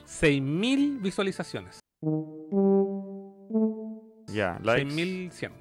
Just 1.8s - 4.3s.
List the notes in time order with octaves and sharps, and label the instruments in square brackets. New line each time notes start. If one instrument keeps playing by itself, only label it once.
[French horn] D#3
G3
A3